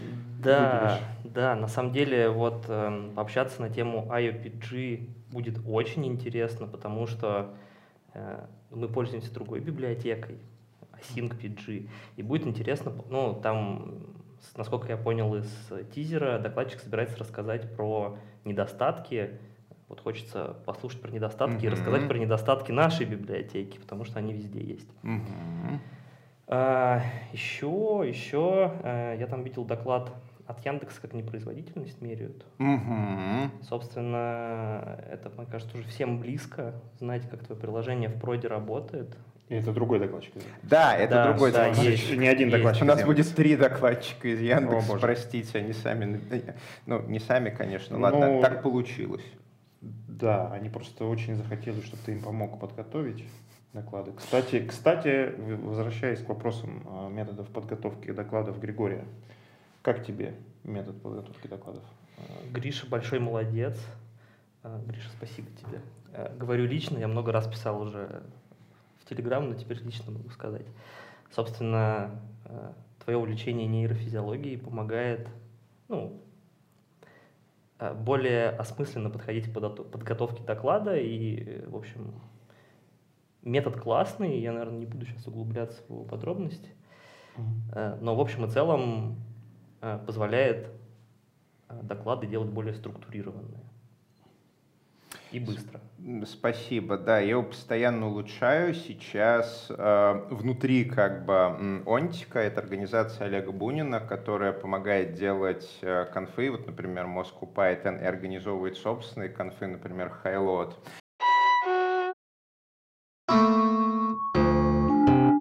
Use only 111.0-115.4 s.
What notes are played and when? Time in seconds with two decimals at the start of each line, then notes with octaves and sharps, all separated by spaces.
111.22 B5
111.64 F#4
113.29 A3 A#3 E4 C#6
114.35 D2 F3
114.88 D4 G#5
115.07 C3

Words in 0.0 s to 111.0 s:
Да, да, на самом деле вот эм, пообщаться на тему IOPG будет очень интересно, потому что э, мы пользуемся другой библиотекой, AsyncPG, и будет интересно, ну, там, насколько я понял из тизера, докладчик собирается рассказать про недостатки, вот хочется послушать про недостатки и Мгм. рассказать про недостатки нашей библиотеки, потому что они везде есть. Мгм. А, еще, еще, э, я там видел доклад от Яндекса, как непроизводительность меряют. Мгм. Собственно, это, мне кажется, уже всем близко, знать, как твое приложение в проде работает. И Это другой докладчик. Да, это Да, другой да, доклад. есть. Не один Есть. докладчик. У нас будет три докладчика из Яндекса, О, простите, они сами, ну, не сами, конечно, Ну, ладно, так получилось. Да, они просто очень захотели, чтобы ты им помог подготовить доклады. Кстати, кстати, возвращаясь к вопросам э, методов подготовки докладов Григория, как тебе метод подготовки докладов? Э, Гриша большой молодец. Э, Гриша, спасибо тебе. Э, говорю лично, я много раз писал уже в Телеграм, но теперь лично могу сказать. Собственно, твое увлечение нейрофизиологией помогает ну, более осмысленно подходить к подготовке доклада. И, в общем, метод классный, я, наверное, не буду сейчас углубляться в его подробности. Но, в общем и целом, позволяет доклады делать более структурированные и быстро. Спасибо, да, я его постоянно улучшаю. Сейчас э, внутри как бы Онтика, это организация Олега Бунина, которая помогает делать э, конфы, вот, например, Moscow Python, и организовывает собственные конфы, например, Highload.